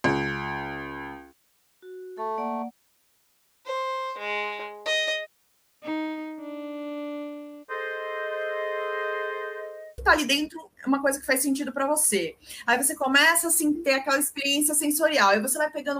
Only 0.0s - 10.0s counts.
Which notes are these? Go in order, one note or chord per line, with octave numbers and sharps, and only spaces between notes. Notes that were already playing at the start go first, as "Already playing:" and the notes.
C#2
F#4
A3 A4
A#3 D5 F#5
C5
G#3
D#5
D#4
D4
G#4 A4 C5 D#5